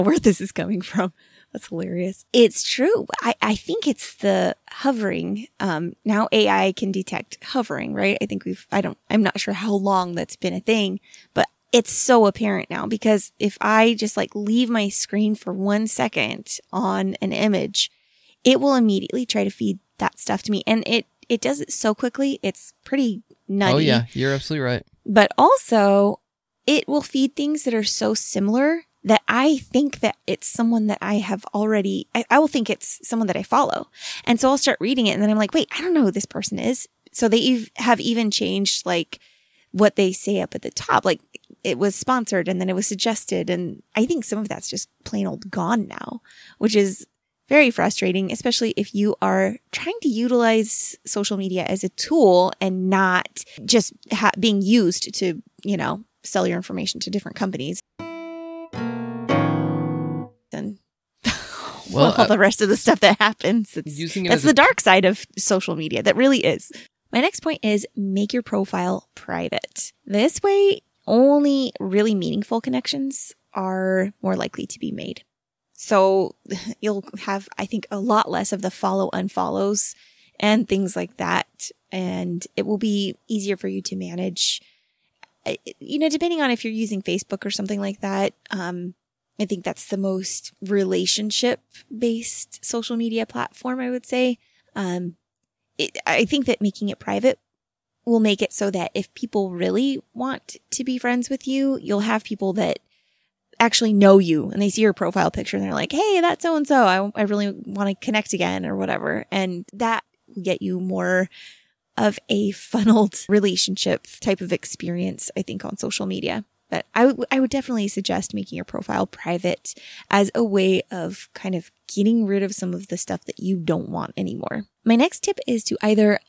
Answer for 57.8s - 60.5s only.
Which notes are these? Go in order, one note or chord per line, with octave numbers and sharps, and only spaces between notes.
E4
B2 A3 A#3
A2 D#3 F3 B3 C#4 C#5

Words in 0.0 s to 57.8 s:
where this is coming from. That's hilarious. It's true. I, I think it's the hovering. Um, now AI can detect hovering, right? I think we've, I don't, I'm not sure how long that's been a thing, but it's so apparent now because if I just like leave my screen for one second on an image, it will immediately try to feed that stuff to me. And it, it does it so quickly. It's pretty nutty Oh yeah, you're absolutely right. but also it will feed things that are so similar that I think that it's someone that I have already, I, I will think it's someone that I follow. And so I'll start reading it and then I'm like, wait, I don't know who this person is. So they have even changed like what they say up at the top. Like it was sponsored and then it was suggested. And I think some of that's just plain old gone now, which is very frustrating, especially if you are trying to utilize social media as a tool and not just ha- being used to, you know, sell your information to different companies